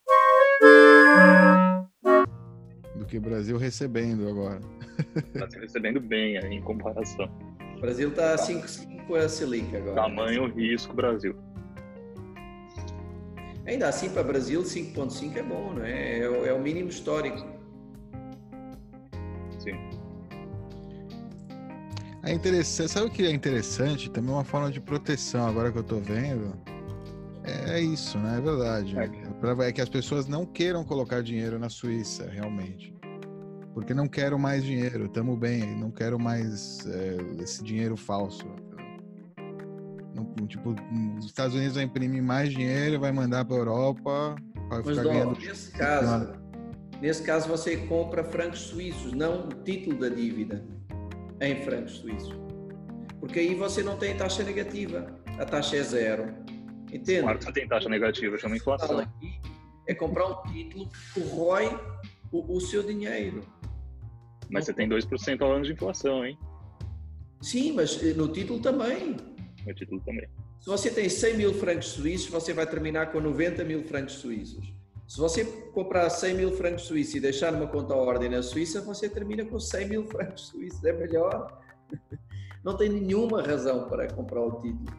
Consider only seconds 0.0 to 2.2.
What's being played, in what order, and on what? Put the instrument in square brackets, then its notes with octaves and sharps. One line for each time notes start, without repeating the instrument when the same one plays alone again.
[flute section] C5 D#5 C#6
[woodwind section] C#5
[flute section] D4 C5 G#6 [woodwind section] A4
[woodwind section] F#3
[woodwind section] A#3 C#4 F#4 [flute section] D#5